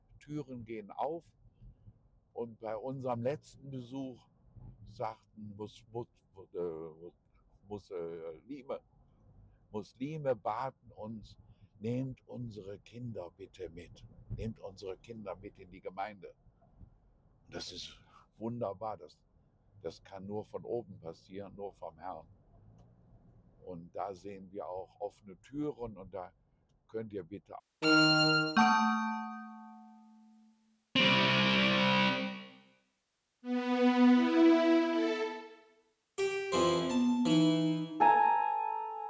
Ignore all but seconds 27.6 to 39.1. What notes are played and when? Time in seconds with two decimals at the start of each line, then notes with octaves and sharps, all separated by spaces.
27.83 D#3 F6
28.57 A3 F#5 A5 D#6 D7
30.96 G3 C4
33.42 B3
34.15 E4
34.89 A4
36.18 G4
36.52 F2 E3 C5
36.90 B3 A5
37.26 E3 D#4
38.00 A4 G#5 A#5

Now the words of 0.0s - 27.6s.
Türen gehen auf. Und bei unserem letzten Besuch sagten Mus, Mus, äh, Muslime, Muslime baten uns, nehmt unsere Kinder bitte mit. Nehmt unsere Kinder mit in die Gemeinde. Und das ist wunderbar. Das, das kann nur von oben passieren, nur vom Herrn. Und da sehen wir auch offene Türen und da könnt ihr bitte